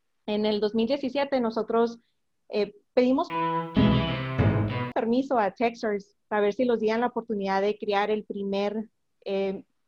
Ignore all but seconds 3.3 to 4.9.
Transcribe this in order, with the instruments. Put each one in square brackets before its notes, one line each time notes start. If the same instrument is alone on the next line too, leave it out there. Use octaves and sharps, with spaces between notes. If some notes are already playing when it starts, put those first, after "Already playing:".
Already playing: [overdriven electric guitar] E3
[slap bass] C2 B2 G#3 C4 [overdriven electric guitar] E3
[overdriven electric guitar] E3
C3
[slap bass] A1 G#2 E3 G#3
[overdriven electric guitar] B2